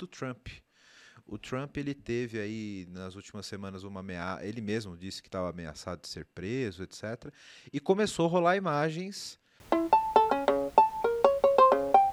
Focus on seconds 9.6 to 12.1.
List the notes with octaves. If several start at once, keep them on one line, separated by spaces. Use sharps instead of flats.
E4
A5
A4
C#4
C#3
A5
A#4
C#5
C#5
C5
C#3
G5